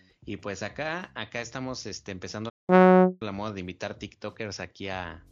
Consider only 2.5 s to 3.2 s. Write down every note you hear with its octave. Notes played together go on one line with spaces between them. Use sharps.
F#3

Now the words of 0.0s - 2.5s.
Y pues acá, acá estamos este, empezando